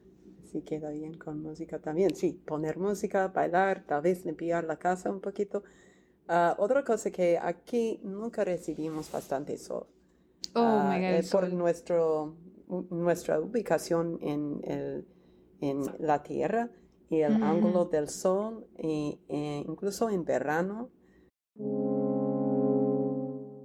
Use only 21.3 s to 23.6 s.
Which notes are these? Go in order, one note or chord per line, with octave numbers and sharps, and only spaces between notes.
C#3 G#3 C4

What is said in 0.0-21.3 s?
Sí, queda bien con música también. Sí, poner música, bailar, tal vez limpiar la casa un poquito. Ah, otra cosa que aquí nunca recibimos bastante sol. Oh, Ah, my God, eh, el por sol. nuestro, nuestra ubicación en, el, en la Tierra y el Ujú. ángulo del sol, y, eh, incluso en verano,